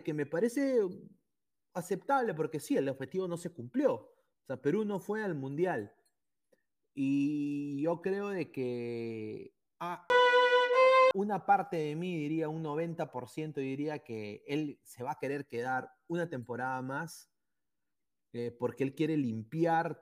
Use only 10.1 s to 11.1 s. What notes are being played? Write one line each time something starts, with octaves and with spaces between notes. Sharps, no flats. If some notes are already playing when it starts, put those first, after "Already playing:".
Already playing: B4
C5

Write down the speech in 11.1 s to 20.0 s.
una parte de mí diría, un 90% diría que él se va a querer quedar una temporada más eh, porque él quiere limpiar